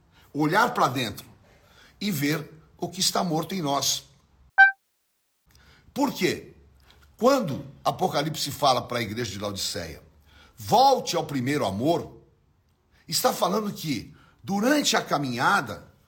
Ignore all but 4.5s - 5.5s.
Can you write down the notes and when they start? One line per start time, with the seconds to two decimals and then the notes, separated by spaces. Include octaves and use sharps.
4.59 G5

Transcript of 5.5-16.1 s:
Por quê? Quando Apocalipse fala para a igreja de Laodiceia, volte ao primeiro amor, está falando que durante a caminhada